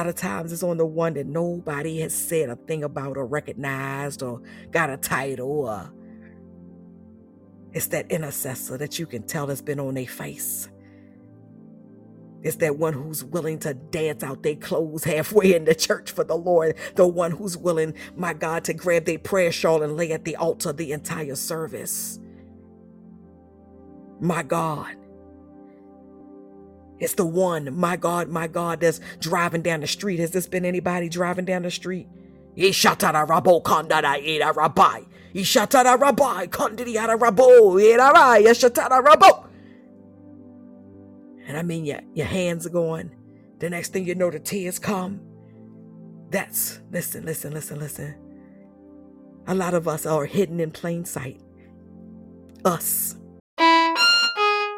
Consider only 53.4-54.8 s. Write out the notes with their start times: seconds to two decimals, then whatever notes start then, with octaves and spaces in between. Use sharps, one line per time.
53.59 E4
53.97 F6
54.36 G#4